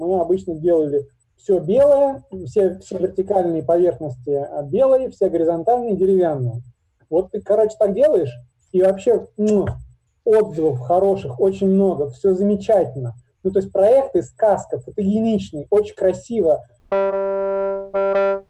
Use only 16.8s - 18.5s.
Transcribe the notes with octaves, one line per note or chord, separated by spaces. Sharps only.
G3
G3
G3
G3